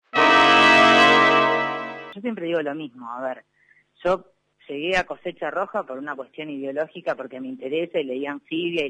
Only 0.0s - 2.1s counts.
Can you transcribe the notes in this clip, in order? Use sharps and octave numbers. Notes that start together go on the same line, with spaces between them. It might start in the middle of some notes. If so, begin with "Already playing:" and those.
C#3 A#3 D#4 E4 E5 F#5 C6 D6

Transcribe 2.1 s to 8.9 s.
Yo siempre digo lo mismo, a ver, yo llegué a cosecha roja por una cuestión ideológica porque me interesa y leí Anfibia y